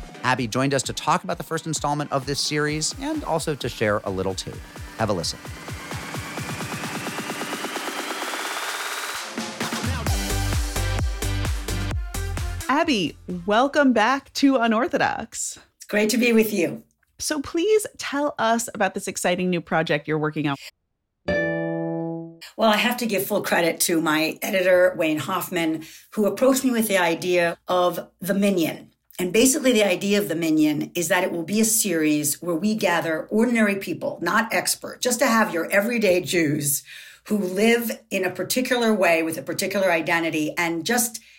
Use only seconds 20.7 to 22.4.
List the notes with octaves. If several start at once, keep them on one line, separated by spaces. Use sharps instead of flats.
E3 D5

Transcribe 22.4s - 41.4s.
Well, I have to give full credit to my editor, Wayne Hoffman, who approached me with the idea of The Minyan. And basically, the idea of The Minyan is that it will be a series where we gather ordinary people, not experts, just to have your everyday Jews who live in a particular way with a particular identity and just